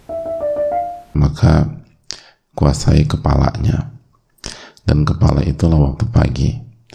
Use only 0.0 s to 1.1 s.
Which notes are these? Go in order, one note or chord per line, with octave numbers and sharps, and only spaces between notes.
E5
E5
D5
D5
F5